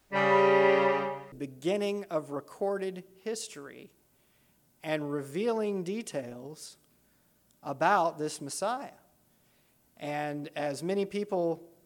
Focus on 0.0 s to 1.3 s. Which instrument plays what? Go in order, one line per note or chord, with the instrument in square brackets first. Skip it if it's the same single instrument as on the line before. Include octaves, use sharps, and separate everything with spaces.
[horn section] C#3 G3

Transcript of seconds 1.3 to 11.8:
beginning of recorded history and revealing details about this Messiah. And as many people